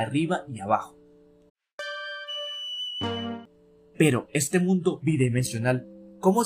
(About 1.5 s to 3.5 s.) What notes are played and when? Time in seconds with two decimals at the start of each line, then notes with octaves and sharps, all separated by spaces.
1.79 D5 G6
2.28 F#7
3.01 G2 A#3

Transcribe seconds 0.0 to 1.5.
arriba y abajo.